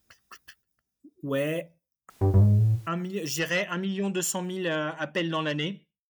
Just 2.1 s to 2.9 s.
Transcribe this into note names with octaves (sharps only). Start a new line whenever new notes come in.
G2
G2
G#2
A2